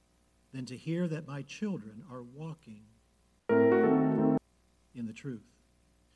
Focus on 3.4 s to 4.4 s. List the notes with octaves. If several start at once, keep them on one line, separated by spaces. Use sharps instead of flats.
A2 A3 C4 A#4
F#4
D#3 A3 C4 A4
D#3 A3 C4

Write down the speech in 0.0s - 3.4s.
than to hear that my children are walking